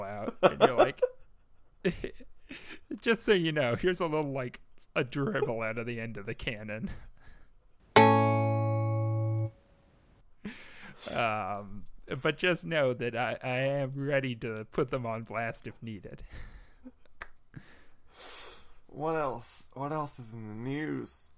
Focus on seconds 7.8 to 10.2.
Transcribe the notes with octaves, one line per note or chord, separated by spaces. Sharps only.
A2 A3 C#4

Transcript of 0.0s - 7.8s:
out, and you're like, just so you know, here's a little like a dribble out of the end of the cannon.